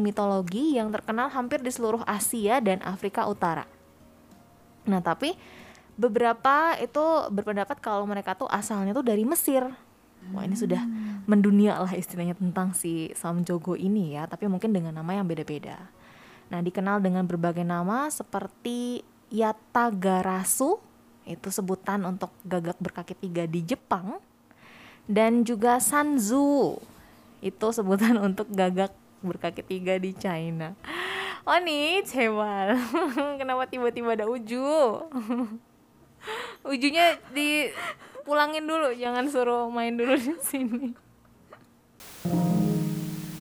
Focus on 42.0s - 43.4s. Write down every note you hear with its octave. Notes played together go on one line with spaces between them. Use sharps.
F3
D#4
D#3
G#3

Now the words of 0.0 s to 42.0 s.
mitologi yang terkenal hampir di seluruh Asia dan Afrika Utara. Nah, tapi beberapa itu berpendapat kalau mereka tuh asalnya tuh dari Mesir. Wah, ini sudah mendunia lah istilahnya tentang si Samjogo ini ya, tapi mungkin dengan nama yang beda-beda. Nah, dikenal dengan berbagai nama seperti Yatagarasu, itu sebutan untuk gagak berkaki tiga di Jepang, dan juga Sanzu, itu sebutan untuk gagak berkaki tiga di China. Oh nih, cewal. Kenapa tiba-tiba ada uju? Ujunya dipulangin dulu, jangan suruh main dulu di sini.